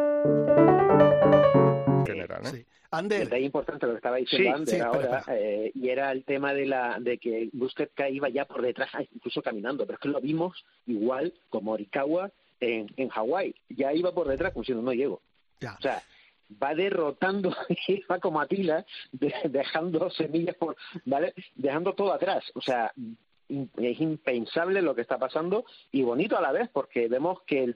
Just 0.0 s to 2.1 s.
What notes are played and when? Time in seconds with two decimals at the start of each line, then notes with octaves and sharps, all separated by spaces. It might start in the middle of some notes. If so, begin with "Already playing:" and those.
Already playing: D4
0.25 D3 A3
0.48 D4
0.57 D3 A3 E4
0.68 F#4
0.79 G4
0.89 D3 G3 A4
1.00 D5
1.11 D5
1.21 D3 G3 C#5
1.32 D5
1.43 C#5
1.54 C#3 F#3 A3
1.87 C#3 F#3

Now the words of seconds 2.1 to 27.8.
general. ¿no? Sí. El Ander, detalle importante lo que estaba diciendo Sí, Ander sí, espera, ahora, eh, y era el tema de la de que Busquets iba ya por detrás, incluso caminando, pero es que lo vimos igual como Morikawa en, en Hawái, ya iba por detrás como diciendo no llego. ya. O sea, va derrotando, va como de- dejando semillas por, ¿vale? Dejando todo atrás. O sea, es impensable lo que está pasando y bonito a la vez porque vemos que el